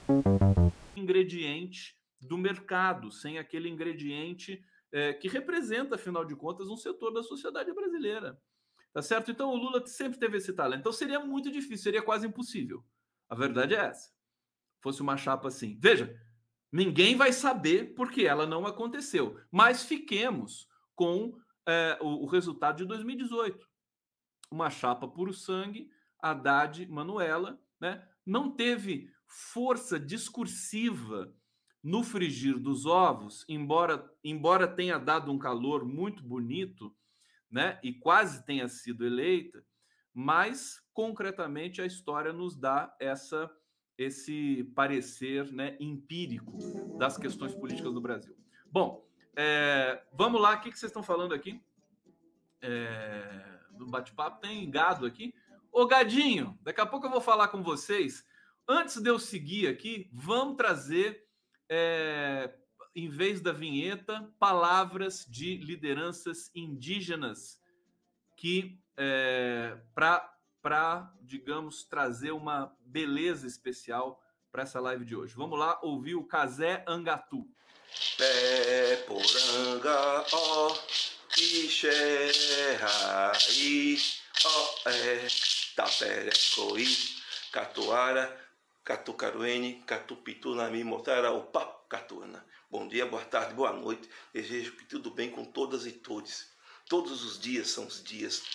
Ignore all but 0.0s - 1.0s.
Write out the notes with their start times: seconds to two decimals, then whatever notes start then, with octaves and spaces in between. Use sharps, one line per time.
0.09 C#3
0.26 G2
0.41 G2
0.57 F2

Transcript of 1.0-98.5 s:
ingrediente do mercado, sem aquele ingrediente é, que representa, afinal de contas, um setor da sociedade brasileira. Tá certo? Então o Lula sempre teve esse talento. Então seria muito difícil, seria quase impossível. A verdade é essa. Fosse uma chapa assim. Veja, ninguém vai saber porque ela não aconteceu. Mas fiquemos com é, o, o resultado de 2018. Uma chapa puro sangue, Haddad Manuela, né, não teve força discursiva no frigir dos ovos, embora, embora tenha dado um calor muito bonito, né, e quase tenha sido eleita, mas concretamente a história nos dá essa esse parecer né, empírico das questões políticas do Brasil. Bom, é, vamos lá, o que, que vocês estão falando aqui? É, no bate-papo tem gado aqui. Ô Gadinho, daqui a pouco eu vou falar com vocês. Antes de eu seguir aqui, vamos trazer, é, em vez da vinheta, palavras de lideranças indígenas que é, para, digamos, trazer uma beleza especial para essa live de hoje. Vamos lá ouvir o Casé Angatu. Pé poranga, ó, ixerraí, ó, é, taperecoi, catuara, catucaruene, catupitu, nami, motara, opa, catuana. Bom dia, boa tarde, boa noite. Desejo que tudo bem com todas e todos. Todos os dias são os dias